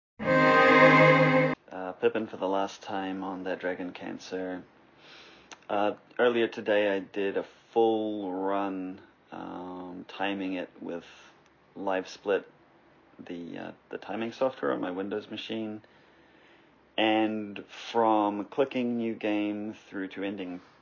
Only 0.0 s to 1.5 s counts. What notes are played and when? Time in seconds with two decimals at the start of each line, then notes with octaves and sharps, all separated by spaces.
0.23 D#3 C4 C#4 G#4 C5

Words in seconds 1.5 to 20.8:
uh, Pippin for the last time on that Dragon Cancer. Uh, earlier today, I did a full run, um, timing it with LiveSplit, the uh, the timing software on my Windows machine, and from clicking new game through to ending